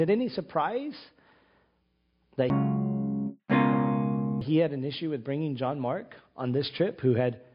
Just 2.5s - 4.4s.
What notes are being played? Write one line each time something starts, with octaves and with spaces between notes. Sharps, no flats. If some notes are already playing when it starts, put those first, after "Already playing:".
Already playing: C#2 C#3 F#3 C#4 F4
C#2 B2 A#3 C#4 F4